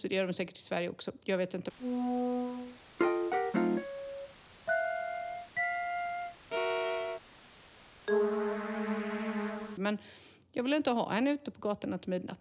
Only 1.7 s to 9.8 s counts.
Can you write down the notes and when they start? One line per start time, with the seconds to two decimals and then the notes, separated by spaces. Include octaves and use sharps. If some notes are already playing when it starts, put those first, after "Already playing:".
1.81 B3
3.01 F4 A4 D#5 G5
3.32 G4 A#4 F#5
3.54 F#3 A3 C4 D#4 F4
3.77 C#5
4.67 E5 F5 F#6
5.57 F5 B6
6.51 F#4 A#4 E5
8.08 G#3 A3 G#4